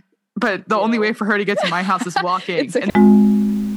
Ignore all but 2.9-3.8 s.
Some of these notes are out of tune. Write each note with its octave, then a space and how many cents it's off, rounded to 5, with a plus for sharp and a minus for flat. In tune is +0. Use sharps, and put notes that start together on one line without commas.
G#3 +0 C4 +0 F#4 -45